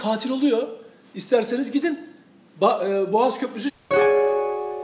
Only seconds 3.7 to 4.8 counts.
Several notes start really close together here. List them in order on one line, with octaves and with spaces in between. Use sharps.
C#5 F#4 G#4 D5 G#5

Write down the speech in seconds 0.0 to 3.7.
katil oluyor. İsterseniz gidin. Ba- e, Boğaz Köprüsü